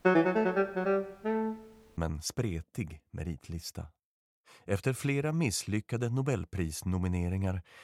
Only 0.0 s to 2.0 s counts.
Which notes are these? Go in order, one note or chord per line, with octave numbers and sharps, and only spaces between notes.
F#3
E3
F#3
A3
F#3
G3
F#3
G3
A3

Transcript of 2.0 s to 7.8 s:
men spretig meritlista. Efter flera misslyckade nobelprisnomineringar